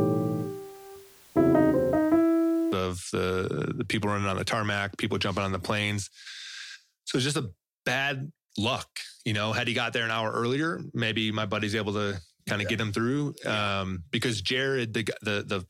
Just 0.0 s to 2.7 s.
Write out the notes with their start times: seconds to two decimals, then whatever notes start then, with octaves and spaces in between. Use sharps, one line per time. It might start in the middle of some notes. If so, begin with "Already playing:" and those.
Already playing: B1 A2 E3 G3 G4
1.35 F#1 E2 C3 F#3 E4
1.55 D#4
1.74 C4
1.93 D#4
2.12 E4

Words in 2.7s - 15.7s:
of the, the people running on the tarmac people jumping on the planes so it's just a bad luck you know had he got there an hour earlier maybe my buddy's able to kind of get him through um, because jared the, the the